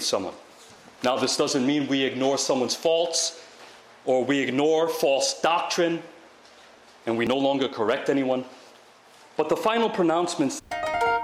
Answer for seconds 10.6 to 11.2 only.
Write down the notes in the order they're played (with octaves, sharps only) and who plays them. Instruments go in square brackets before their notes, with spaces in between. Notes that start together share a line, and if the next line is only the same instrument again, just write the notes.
[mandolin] D#4 [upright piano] F5
[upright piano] D#5
[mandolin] D#4
[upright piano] F5
[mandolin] A#4
[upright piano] F5